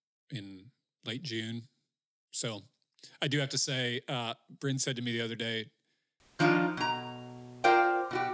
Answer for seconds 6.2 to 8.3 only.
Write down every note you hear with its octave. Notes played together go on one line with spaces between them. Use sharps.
D#3 F3 D4 D#4 F4
B2 A#5
F4 A#4 C5 D5 F5 G5
B2 F#4 G4